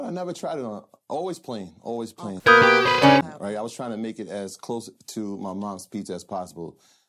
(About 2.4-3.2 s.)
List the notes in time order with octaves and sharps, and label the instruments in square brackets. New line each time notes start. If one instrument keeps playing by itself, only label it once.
[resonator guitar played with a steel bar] B2 [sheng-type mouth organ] A#3 B4 [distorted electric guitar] A#4 [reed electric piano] D#6 G6 G#6
[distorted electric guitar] G4
[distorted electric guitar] B4 C5 [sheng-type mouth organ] B5
[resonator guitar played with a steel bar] C#3 C#4 [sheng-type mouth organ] D5 G#5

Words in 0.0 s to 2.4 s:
I never tried it on. Always plain, always plain.